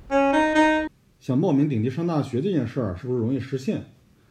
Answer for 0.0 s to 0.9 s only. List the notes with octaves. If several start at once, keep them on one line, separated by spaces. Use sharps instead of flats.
C#4
D#4
D#4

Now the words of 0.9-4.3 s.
想冒名顶替上大学这件事儿，是不是容易实现？